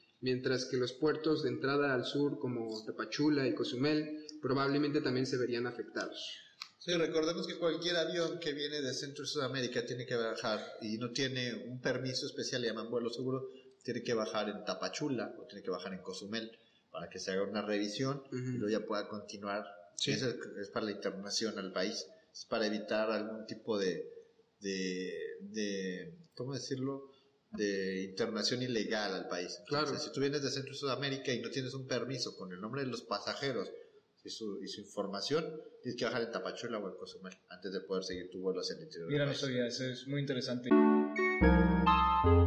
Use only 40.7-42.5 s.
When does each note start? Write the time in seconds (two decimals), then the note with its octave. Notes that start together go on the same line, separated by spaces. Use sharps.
40.71 A3 D4 F#4
41.16 F#4 A#6 C#7
41.41 C2 F3 D#4 A#4 G#6
41.86 A5 C6 D#6 E6
42.23 F2 G#4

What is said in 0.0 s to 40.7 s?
mientras que los puertos de entrada al sur como Tapachula y Cozumel probablemente también se verían afectados. Sí, recordemos que cualquier avión que viene de Centro y Sudamérica tiene que bajar y no tiene un permiso especial, le llaman vuelo seguro, tiene que bajar en Tapachula o tiene que bajar en Cozumel para que se haga una revisión y luego ya pueda continuar. Eso es, para la internación al país, es para evitar algún tipo de, de, de ¿cómo decirlo? de internación ilegal al país. claro. Si tú vienes de Centro y Sudamérica y no tienes un permiso con el nombre de los pasajeros y su, y su información, tienes que bajar en Tapachula o en Cozumel antes de poder seguir tu vuelo hacia el interior. Mira, no sabía, eso es muy interesante.